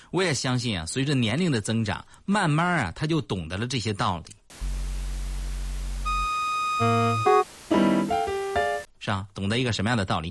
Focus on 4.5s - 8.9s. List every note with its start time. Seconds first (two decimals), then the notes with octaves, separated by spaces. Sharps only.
4.60 F#1
6.06 D#6
6.80 A2 A#3
7.26 F#4 G#4
7.71 D#3 G3 B3 C#4 D#4 E4
8.09 A4 F5 G5
8.27 G4
8.55 G#4 D5 F5 A6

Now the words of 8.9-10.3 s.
是吧？懂得一个什么样的道理？